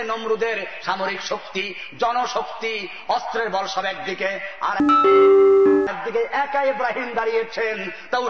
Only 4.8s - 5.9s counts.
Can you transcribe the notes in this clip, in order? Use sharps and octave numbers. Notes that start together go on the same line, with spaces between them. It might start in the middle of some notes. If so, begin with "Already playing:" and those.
Already playing: D4
E6
G4
G4
D4